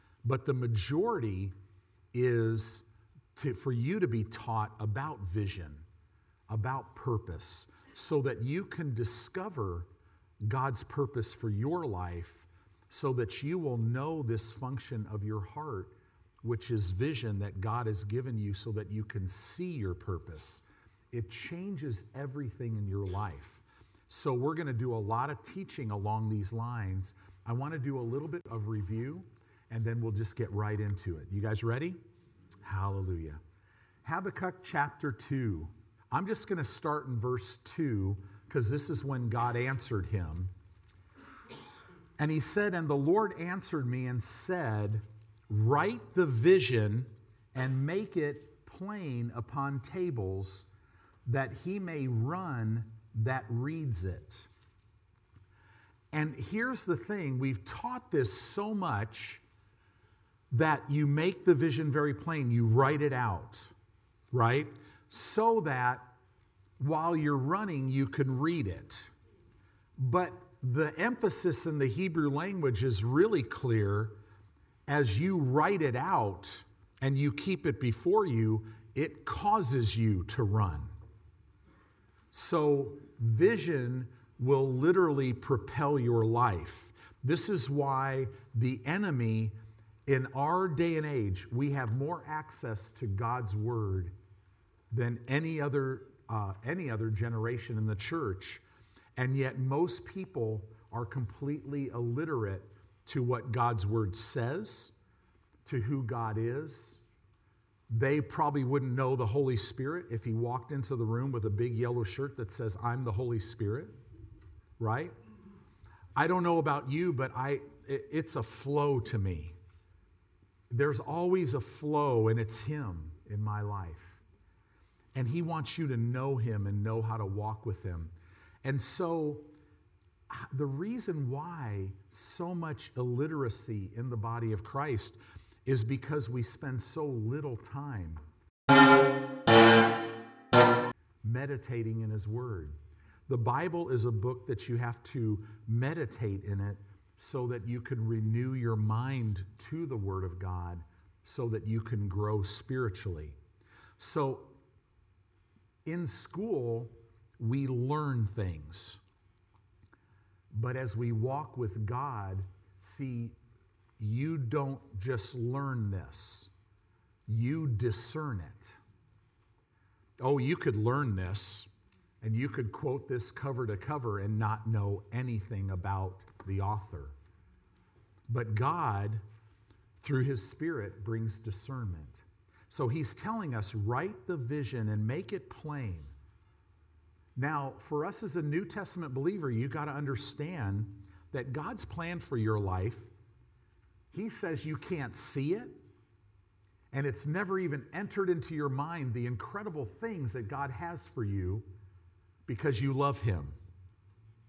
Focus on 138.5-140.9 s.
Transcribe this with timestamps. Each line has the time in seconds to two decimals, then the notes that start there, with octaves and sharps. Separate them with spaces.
138.69 C3
139.47 A2
140.53 A#2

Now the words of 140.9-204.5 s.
meditating in His Word. The Bible is a book that you have to meditate in it so that you can renew your mind to the Word of God so that you can grow spiritually. So, in school, we learn things. But as we walk with God, see, you don't just learn this, you discern it. Oh, you could learn this and you could quote this cover to cover and not know anything about the author. But God, through His Spirit, brings discernment. So He's telling us write the vision and make it plain. Now, for us as a New Testament believer, you got to understand that God's plan for your life, He says you can't see it, and it's never even entered into your mind the incredible things that God has for you because you love Him.